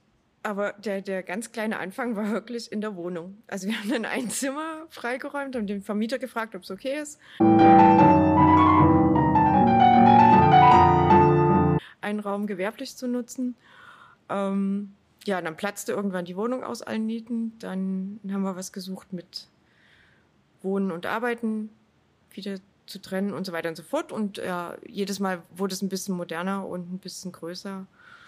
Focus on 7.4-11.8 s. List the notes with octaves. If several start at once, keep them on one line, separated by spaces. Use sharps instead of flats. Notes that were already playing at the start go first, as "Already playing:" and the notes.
Already playing: A2 E3 G3 G5
A2 E3 G3 G5
A5
F#2 D#3 F#3 A5
F#2 D#3 F#3 B5
B5
C#6
C6
E2 C3 D#3 G3 B5
E2 C3 D#3 G3 A#5
A5
G5
A#2 F#3 G#5
G5
F#5
A#2 F#3 G5
G#5
A5
F2 D3 F3 A5
G5
F#5
B5
F2 D3 F3 A#5
F2 D3 F3 A5
F2 D3 F3